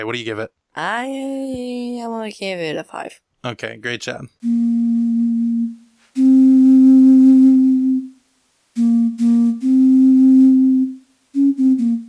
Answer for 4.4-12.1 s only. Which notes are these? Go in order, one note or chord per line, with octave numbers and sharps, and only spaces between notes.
A#3
C4
A#3
A#3
C4
C#4
C4
A#3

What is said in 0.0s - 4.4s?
What do you give it? I am gonna give it a five. Okay, great job.